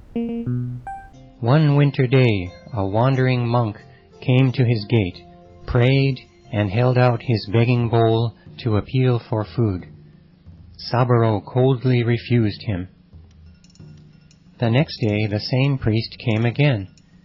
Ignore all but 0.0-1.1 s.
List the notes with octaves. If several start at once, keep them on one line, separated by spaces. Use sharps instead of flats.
A#3
A#3
B2
G5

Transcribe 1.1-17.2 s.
One winter day, a wandering monk came to his gate, prayed, and held out his begging bowl to appeal for food. Saburo coldly refused him. The next day the same priest came again,